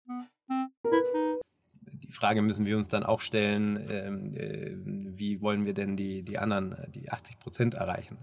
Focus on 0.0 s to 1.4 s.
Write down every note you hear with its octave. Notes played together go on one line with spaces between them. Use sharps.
B3
C4
A#4
E4 B4
D#4